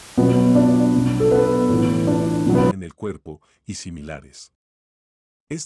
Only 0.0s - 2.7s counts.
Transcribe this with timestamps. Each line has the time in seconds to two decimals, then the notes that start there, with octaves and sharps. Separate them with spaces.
0.18 B2 F#3 B3
0.55 D4 D5
0.94 B2 F#3
1.20 A4
1.31 B3 B4
1.69 A2 E3
2.07 D4
2.46 B2 F#3
2.55 B3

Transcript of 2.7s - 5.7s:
en el cuerpo y similares. Es